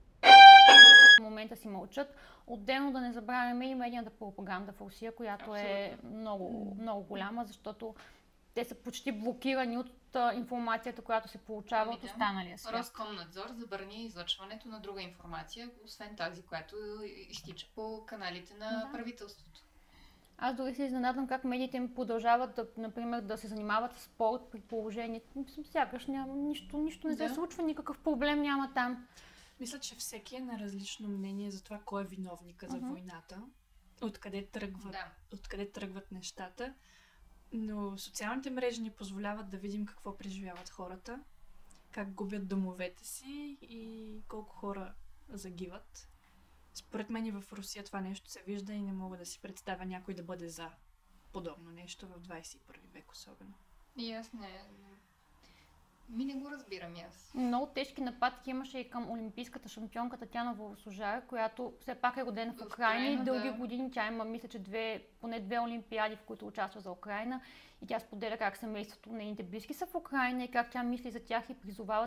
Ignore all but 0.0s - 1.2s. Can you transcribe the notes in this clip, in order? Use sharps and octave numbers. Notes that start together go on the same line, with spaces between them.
G5
G#6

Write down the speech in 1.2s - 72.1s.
момента си мълчат. Отделно да не забравяме и медийната пропаганда в Русия, която е Абсолютно. е много, много голяма, защото те са почти блокирани от информацията, която се получава ами, от останалия свят. Роскомнадзор забрани излъчването на друга информация, освен тази, която изтича по каналите на да. правителството. Аз дори се изненадвам как медиите им продължават, да, например, да се занимават с спорт при положение. Сякаш няма, нищо, нищо не да. се случва, никакъв проблем няма там. Мисля, че всеки е на различно мнение за това кой е виновника uh-huh. за войната, откъде тръгват, да. откъде тръгват нещата. Но социалните мрежи ни позволяват да видим какво преживяват хората, как губят домовете си и колко хора загиват. Според мен и в Русия това нещо се вижда и не мога да си представя някой да бъде за подобно нещо в 21 век особено. И аз не. Ми не го разбирам и аз. Много тежки нападки имаше и към олимпийската шампионка Татьяна Волосожар, която все пак е родена в Украина и дълги да. години тя има, мисля, че две, поне две олимпиади, в които участва за Украина и тя споделя как семейството, нейните близки са в Украина и как тя мисли за тях и призовава